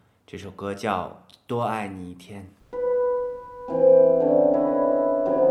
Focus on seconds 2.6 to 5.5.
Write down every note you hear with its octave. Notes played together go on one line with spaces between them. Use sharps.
B4
E3 C4
D3 C#4
E4 B4 C#5 D#5
C3 D#3 F#3 C#4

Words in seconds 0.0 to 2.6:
这首歌叫《多爱你一天》，